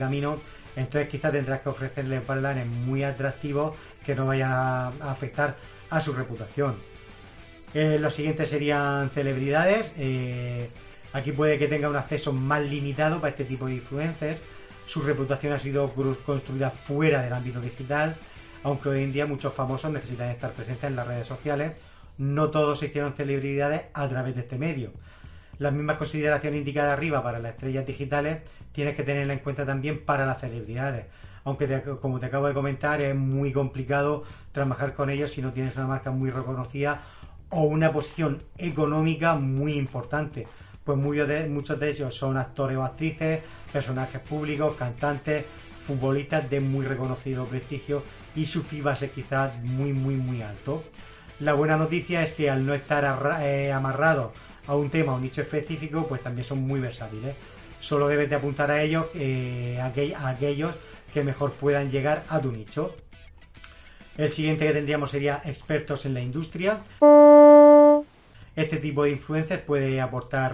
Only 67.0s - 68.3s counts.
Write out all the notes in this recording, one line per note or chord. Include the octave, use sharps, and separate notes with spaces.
D4